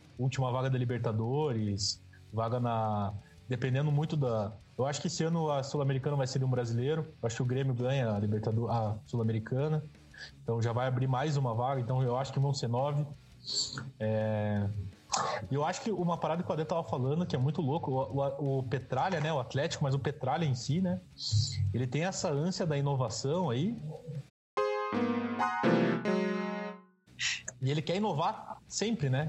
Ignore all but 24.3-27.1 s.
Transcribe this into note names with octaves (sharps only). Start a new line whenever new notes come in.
G#4 C5 G#5 C6
G#2 A#3 B3
F#5 G#5 A#5 C6 D#6 F#6
C3 E3 F3 G3 A3 A#3
F#3 G#3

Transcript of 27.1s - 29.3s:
E ele quer inovar sempre, né?